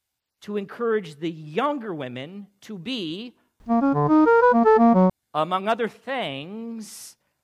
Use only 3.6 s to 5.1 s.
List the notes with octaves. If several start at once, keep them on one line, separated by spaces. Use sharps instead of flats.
A#3
C#4
D3
D#4
A#4
B4
A#3
A4
A#3
F#3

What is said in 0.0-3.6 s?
to encourage the younger women to be,